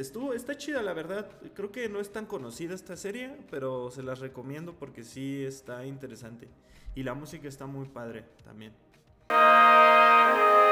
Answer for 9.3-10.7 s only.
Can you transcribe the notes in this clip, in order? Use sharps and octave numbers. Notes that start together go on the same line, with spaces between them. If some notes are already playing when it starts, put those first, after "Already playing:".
Already playing: A#3 D#4 C5 D#5
C4 G#4 D#5